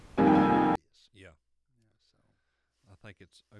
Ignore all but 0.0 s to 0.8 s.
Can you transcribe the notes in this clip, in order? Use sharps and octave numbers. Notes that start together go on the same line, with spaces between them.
F2 C3 D#3 G3 A#3 G#5
G5
G#5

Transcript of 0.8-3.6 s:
is. Yeah. Yeah, so I think it's a